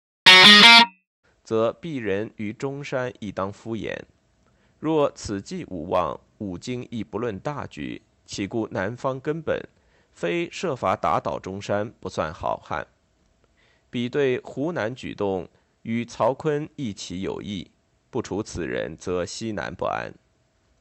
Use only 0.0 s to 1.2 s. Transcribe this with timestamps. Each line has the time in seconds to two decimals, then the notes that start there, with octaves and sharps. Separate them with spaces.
0.27 F#3
0.45 G#3
0.64 A#3